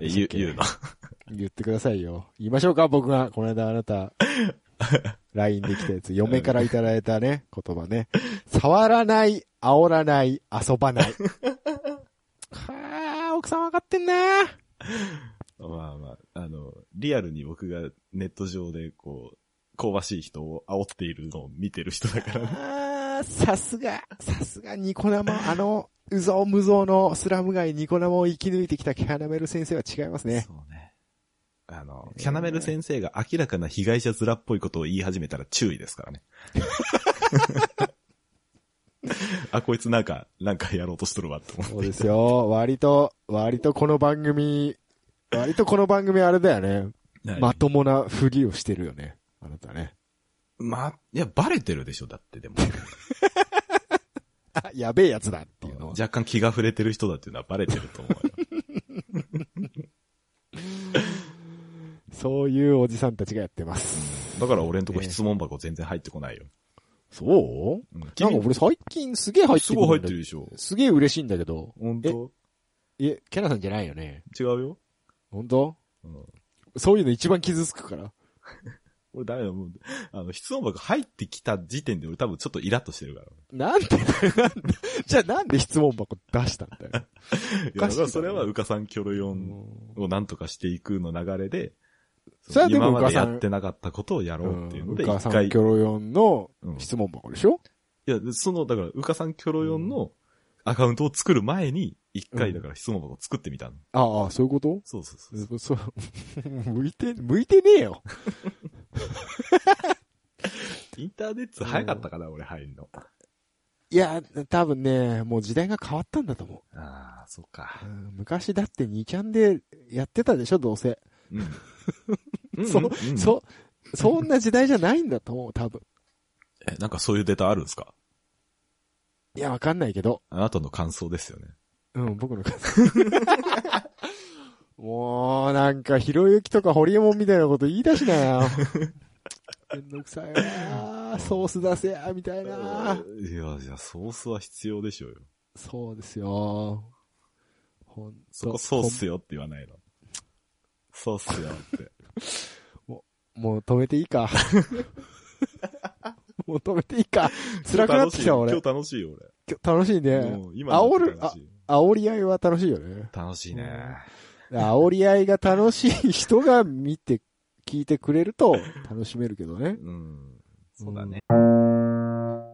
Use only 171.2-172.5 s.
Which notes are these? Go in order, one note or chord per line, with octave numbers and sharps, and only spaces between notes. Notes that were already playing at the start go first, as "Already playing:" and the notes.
A#2